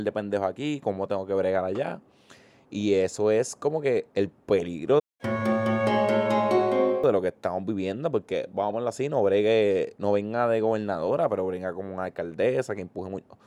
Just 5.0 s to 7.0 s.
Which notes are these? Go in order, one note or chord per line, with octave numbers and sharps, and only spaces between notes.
A2 C#5
A2
A2
G#3
A2
G#3
F#4
C4